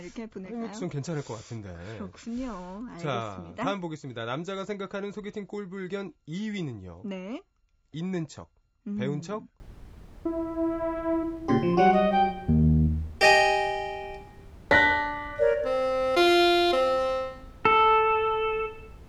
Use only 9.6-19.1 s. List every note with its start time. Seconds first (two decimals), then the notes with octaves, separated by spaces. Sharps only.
10.25 E4
11.48 A#2 C#3 G4 C6
11.63 F3
11.77 F#3 G3 F#4 F#5
11.93 D#5
12.12 G5
12.49 D#2
13.21 G4 D#5 G#5
14.71 D4 F#6 A#6 B6
15.39 A#4 C#5 D5
15.65 C4
16.16 F4
16.73 C4
17.65 A4